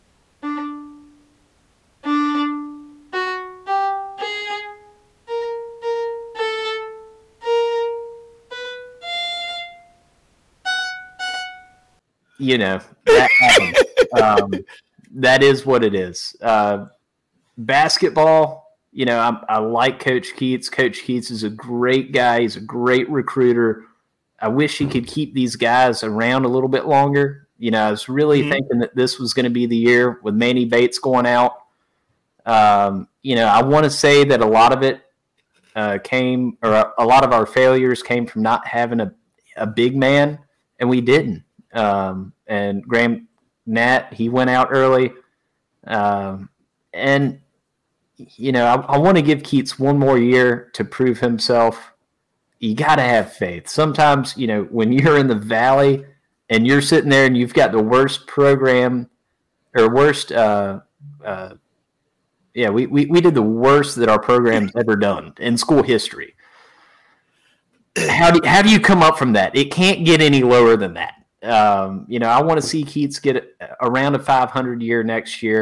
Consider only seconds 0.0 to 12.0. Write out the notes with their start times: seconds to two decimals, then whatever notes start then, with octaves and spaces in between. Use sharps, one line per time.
0.43 D4
2.04 D4
3.13 F#4
3.67 G4
4.20 G#4
5.28 A#4
5.82 A#4
6.36 A4
7.42 A#4
8.51 B4
9.04 F5
10.65 F#5
11.20 F#5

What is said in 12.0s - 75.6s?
you know, that um, that is what it is. Uh, basketball, you know, I, I like Coach Keatts. Coach Keatts is a great guy. He's a great recruiter. I wish he could keep these guys around a little bit longer. You know, I was really mm-hmm. thinking that this was going to be the year with Manny Bates going out. Um, you know, I want to say that a lot of it uh, came, or a, a, lot of our failures came from not having a, a big man, and we didn't. Um, and Graham Nat, he went out early. Um, and you know, I, I want to give Keatts one more year to prove himself. You got to have faith. Sometimes, you know, when you're in the valley and you're sitting there and you've got the worst program or worst, uh, uh, yeah, we, we, we did the worst that our program's ever done in school history. How do, how do you come up from that? It can't get any lower than that. um, you know, I want to see Keatts get around a 500 year next year.